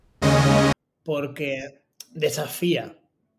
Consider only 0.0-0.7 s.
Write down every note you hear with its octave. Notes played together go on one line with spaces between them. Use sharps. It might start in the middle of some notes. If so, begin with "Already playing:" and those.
D#2 C#3 G#3 C#4 D#5